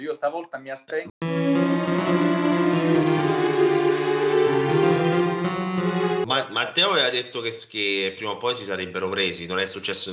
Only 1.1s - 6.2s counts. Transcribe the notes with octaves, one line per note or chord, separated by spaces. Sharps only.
E3 C#4
F3 C#4 D#4
F3 D4 E4
F#3
F3
F3 D#4 F4
E3
F4 G4
D#3
D#3
D3 F#4 G#4
F4 G4
F#4 G#4
G4 A4
C#3 F4 G4
D#3
F3
E3
F3
F#3
F3 F#4 G#4